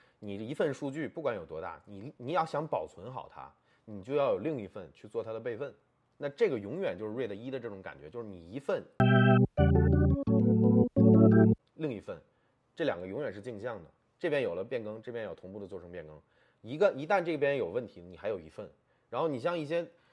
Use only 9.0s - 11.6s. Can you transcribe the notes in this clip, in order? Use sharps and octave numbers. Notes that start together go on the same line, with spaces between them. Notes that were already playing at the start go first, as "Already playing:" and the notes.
Already playing: B2 G3 E5 G5
E2 C#3 G3 D5 F#5
F#4 A4
D4 F#4
C#4
A2 F#3 A3 C#4
B3
B3
A2 F#3 A3 C#4
C#4 E4
E4 G4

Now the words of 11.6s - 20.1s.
另一份，这两个永远是镜像的。这边有了变更，这边有同步的做成变更。一个一旦这边有问题，你还有一份。然后你像一些